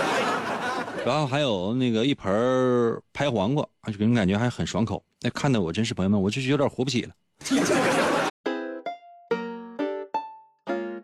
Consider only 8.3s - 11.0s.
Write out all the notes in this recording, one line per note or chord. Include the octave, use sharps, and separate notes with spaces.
C4 E4 G#4 B4 C5
F5
F#3 A#3 A#4
D4 G4 A4
A5
G#3 A#3 C#4 F4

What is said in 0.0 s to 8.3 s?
然后还有那个一盆拍黄瓜，就给人感觉还很爽口。那看的我真是朋友们，我就是有点活不起了。